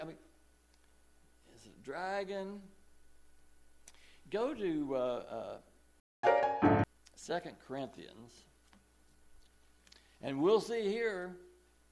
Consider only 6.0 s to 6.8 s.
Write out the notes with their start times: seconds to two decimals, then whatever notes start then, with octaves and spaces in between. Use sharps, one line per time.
6.23 A#4 C#5 D5 F5 G#5
6.43 G#5
6.62 A#1 F2 G#2 C#3 A4 E5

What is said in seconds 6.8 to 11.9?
2 Corinthians, and we'll see here